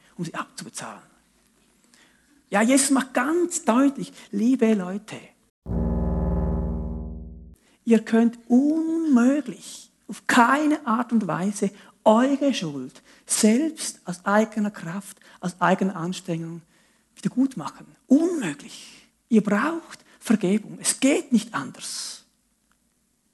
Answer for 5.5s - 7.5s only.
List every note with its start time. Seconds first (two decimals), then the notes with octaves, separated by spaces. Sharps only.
5.67 A#1 D#2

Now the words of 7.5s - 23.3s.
ihr könnt unmöglich, auf keine Art und Weise eure Schuld selbst aus eigener Kraft, aus eigener Anstrengung wieder gut machen. Unmöglich. Ihr braucht Vergebung. Es geht nicht anders.